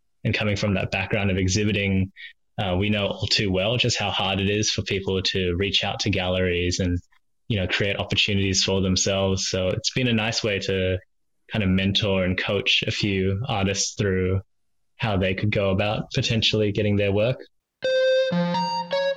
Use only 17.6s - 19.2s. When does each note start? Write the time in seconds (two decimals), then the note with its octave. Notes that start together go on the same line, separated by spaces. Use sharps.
17.84 C5
18.32 F3
18.54 A#5
18.93 C#5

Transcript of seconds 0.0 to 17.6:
and coming from that background of exhibiting, uh, we know all too well just how hard it is for people to reach out to galleries and you know create opportunities for themselves. So it's been a nice way to kind of mentor and coach a few artists through how they could go about potentially getting their work